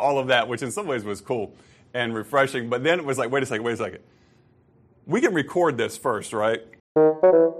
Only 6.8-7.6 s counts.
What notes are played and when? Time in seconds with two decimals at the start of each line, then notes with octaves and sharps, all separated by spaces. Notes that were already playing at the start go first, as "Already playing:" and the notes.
6.96 D#3
7.23 F#3
7.33 E3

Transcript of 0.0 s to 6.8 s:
all of that, which in some ways was cool and refreshing. But then it was like, wait a second, wait a second. We can record this first, right?